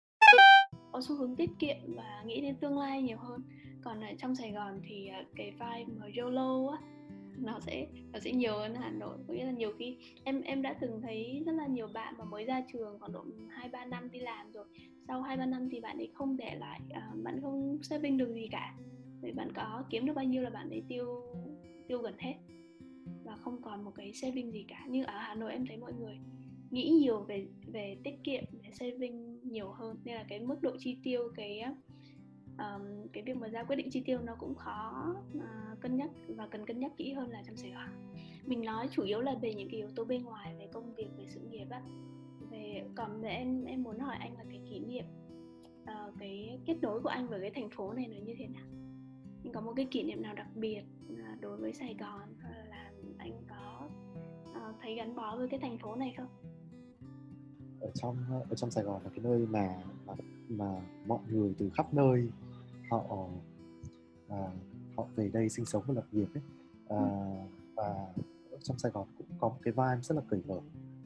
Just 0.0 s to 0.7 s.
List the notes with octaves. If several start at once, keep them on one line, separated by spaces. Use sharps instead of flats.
A5
G#5
B4
G5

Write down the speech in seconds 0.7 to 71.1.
có xu hướng tiết kiệm và nghĩ đến tương lai nhiều hơn. Còn ở trong Sài Gòn thì uh, cái vibe mà YOLO á nó sẽ nó sẽ nhiều hơn Hà Nội. Có nghĩa là nhiều khi em em đã từng thấy rất là nhiều bạn mà mới ra trường khoảng độ hai ba năm đi làm rồi. Sau hai ba năm thì bạn ấy không để lại uh, bạn không saving được gì cả. Vì bạn có kiếm được bao nhiêu là bạn ấy tiêu tiêu gần hết. Và không còn một cái saving gì cả. Như ở Hà Nội em thấy mọi người nghĩ nhiều về về tiết kiệm về saving nhiều hơn. Nên là cái mức độ chi tiêu cái um, cái việc mà ra quyết định chi tiêu nó cũng khó uh, cân nhắc và cần cân nhắc kỹ hơn là trong Sài Gòn. Mình nói chủ yếu là về những cái yếu tố bên ngoài về công việc về sự nghiệp á. Về còn về em em muốn hỏi anh là cái kỷ niệm uh, cái kết nối của anh với cái thành phố này nó như thế nào? Anh có một cái kỷ niệm nào đặc biệt uh, đối với Sài Gòn hay là anh có uh, thấy gắn bó với cái thành phố này không? Ở trong ở trong Sài Gòn là cái nơi mà mà, mà mọi người từ khắp nơi họ à, họ về đây sinh sống và lập nghiệp ấy. À, và ở trong Sài Gòn cũng có một cái vibe rất là cởi mở.